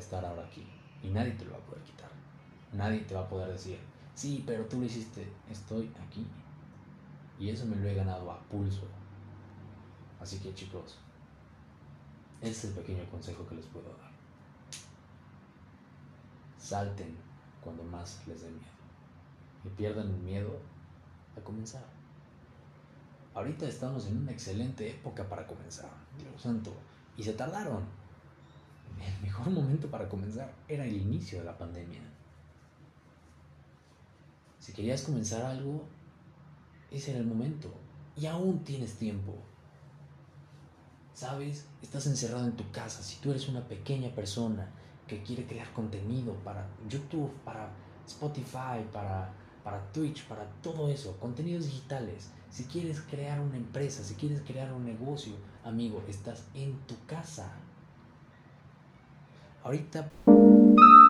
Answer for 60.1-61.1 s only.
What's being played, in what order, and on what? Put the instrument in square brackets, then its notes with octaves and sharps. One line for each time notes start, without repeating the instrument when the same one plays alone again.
[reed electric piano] G#3 A#3 D4
[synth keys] D#6 E6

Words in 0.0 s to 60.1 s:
estar ahora aquí y nadie te lo va a poder quitar. Nadie te va a poder decir, Sí, pero tú lo hiciste. Estoy aquí. Y eso me lo he ganado a pulso. Así que chicos, ese es el pequeño consejo que les puedo dar. Salten cuando más les dé miedo. Y pierdan el miedo a comenzar. Ahorita estamos en una excelente época para comenzar. Dios santo. Y se tardaron. El mejor momento para comenzar era el inicio de la pandemia. Si querías comenzar algo, ese era el momento. Y aún tienes tiempo. ¿Sabes? Estás encerrado en tu casa. Si tú eres una pequeña persona que quiere crear contenido para YouTube, para Spotify, para para Twitch, para todo eso, contenidos digitales. Si quieres crear una empresa, si quieres crear un negocio, amigo, estás en tu casa. Ahorita